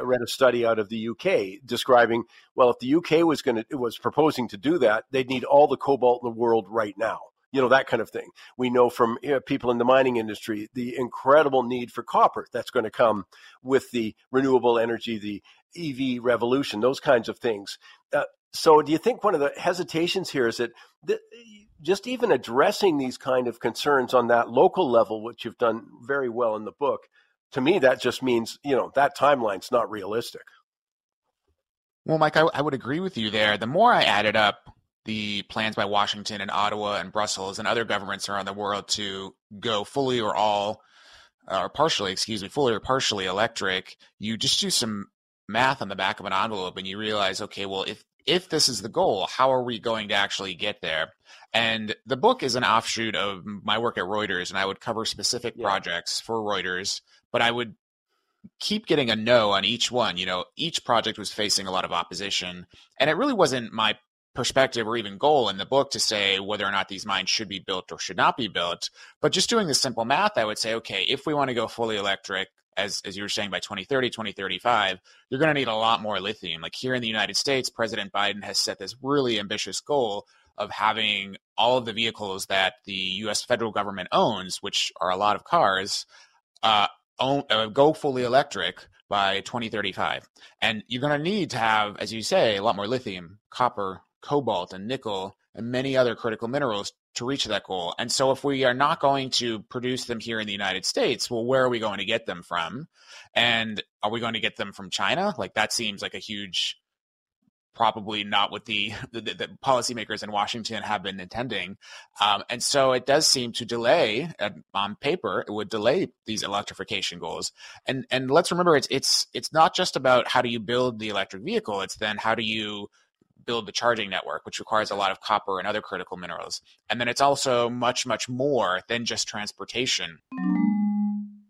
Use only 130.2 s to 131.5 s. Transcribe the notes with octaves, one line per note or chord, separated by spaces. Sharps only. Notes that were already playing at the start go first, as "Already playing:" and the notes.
C4
F#3
D4
A#3
G#3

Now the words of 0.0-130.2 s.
I read a study out of the UK describing, well, if the UK was going to was proposing to do that, they'd need all the cobalt in the world right now you know, that kind of thing. We know from you know, people in the mining industry the incredible need for copper that's going to come with the renewable energy, the EV revolution, those kinds of things. Uh, so, do you think one of the hesitations here is that th- just even addressing these kind of concerns on that local level, which you've done very well in the book, to me, that just means, you know, that timeline's not realistic. Well, Mike, I, I would agree with you there. The more I added up the plans by Washington and Ottawa and Brussels and other governments around the world to go fully or all or partially, excuse me, fully or partially electric, you just do some math on the back of an envelope and you realize, okay, well, if if this is the goal, how are we going to actually get there? And the book is an offshoot of my work at Reuters, and I would cover specific yeah. projects for Reuters, but I would keep getting a no on each one. You know, each project was facing a lot of opposition, and it really wasn't my perspective or even goal in the book to say whether or not these mines should be built or should not be built. But just doing the simple math, I would say, okay, if we want to go fully electric, as, as you were saying, by 2030, 2035, you're going to need a lot more lithium. Like here in the United States, President Biden has set this really ambitious goal of having all of the vehicles that the U.S. federal government owns, which are a lot of cars, uh, own, uh, go fully electric by 2035. And you're going to need to have, as you say, a lot more lithium, copper, cobalt and nickel and many other critical minerals to reach that goal. And so if we are not going to produce them here in the United States, well, where are we going to get them from? And are we going to get them from China? Like that seems like a huge probably not what the, the, the, policymakers in Washington have been intending. Um, and so it does seem to delay uh, on paper, it would delay these electrification goals. And, and let's remember it's, it's, it's not just about how do you build the electric vehicle. It's then how do you build the charging network, which requires a lot of copper and other critical minerals. And then it's also much, much more than just transportation.